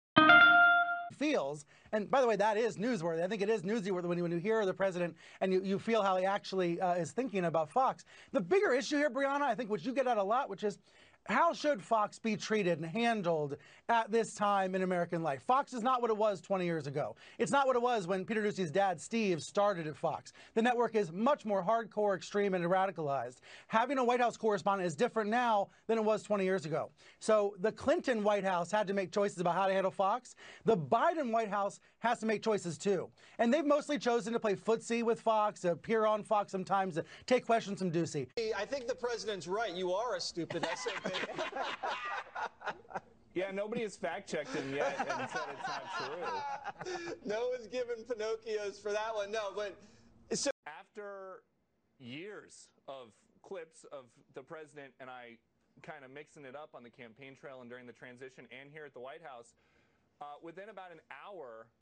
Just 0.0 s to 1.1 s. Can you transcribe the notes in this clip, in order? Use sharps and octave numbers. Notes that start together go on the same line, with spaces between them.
D#4
F5
F5